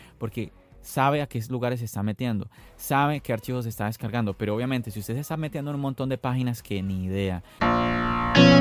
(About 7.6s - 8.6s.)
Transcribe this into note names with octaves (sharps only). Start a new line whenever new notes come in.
A#1
B2 F3 B3 C#4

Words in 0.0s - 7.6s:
Porque sabe a qué lugares se está metiendo, sabe qué archivos se está descargando, pero obviamente si usted se está metiendo en un montón de páginas que ni idea,